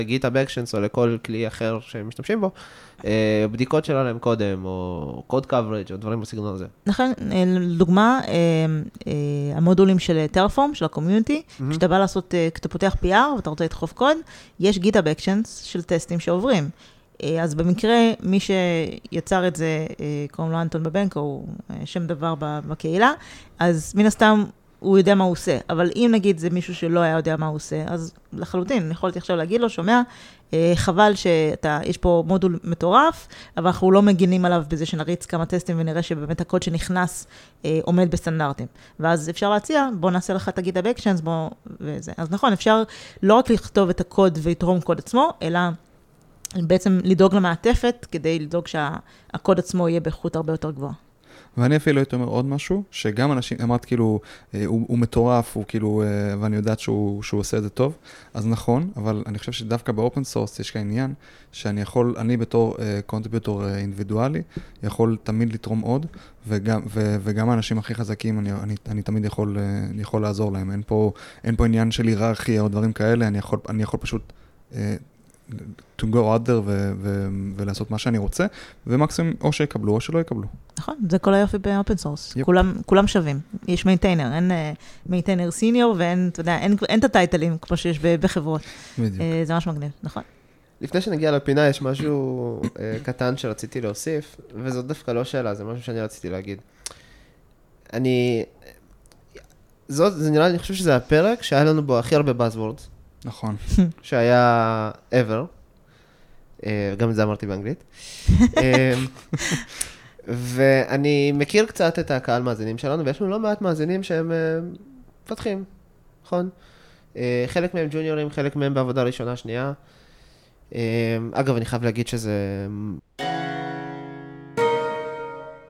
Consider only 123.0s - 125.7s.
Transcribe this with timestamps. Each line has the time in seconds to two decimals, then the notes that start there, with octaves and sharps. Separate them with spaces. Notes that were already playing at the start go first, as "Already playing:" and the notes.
123.19 C#3 E3 F#5 A#5
124.57 C#4 D#4 A#4 D#5